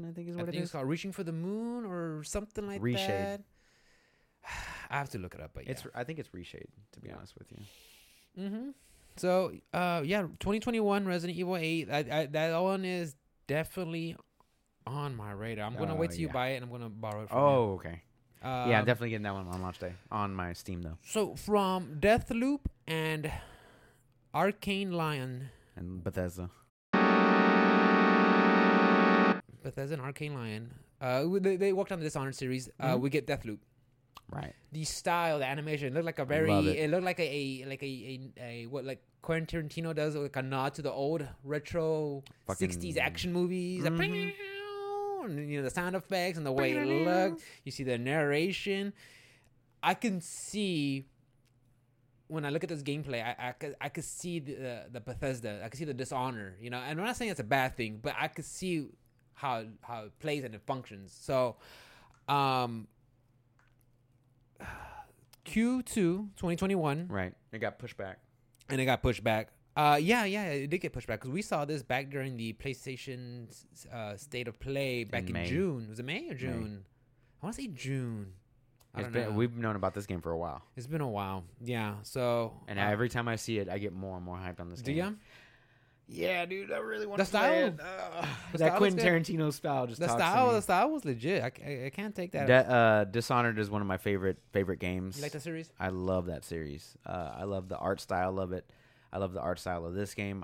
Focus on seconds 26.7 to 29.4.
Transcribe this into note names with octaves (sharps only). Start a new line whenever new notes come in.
F#3 G3 A3 A#3 C#4 D#4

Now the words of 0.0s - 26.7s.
I think is I what think it it's called Reaching for the Moon or something like that. Reshade. that. I have to look it up, but yeah. It's I think it's reshade. To be Yeah. honest with you. mm-hmm. So, uh, yeah, 2021 Resident Evil 8. I, I, that one is definitely on my radar. I'm gonna Oh, wait till you buy it, and I'm gonna borrow it from Oh, okay. Um, yeah, I'm definitely getting that one on launch day on my Steam though. So from Deathloop and Arkane Lyon, And Bethesda.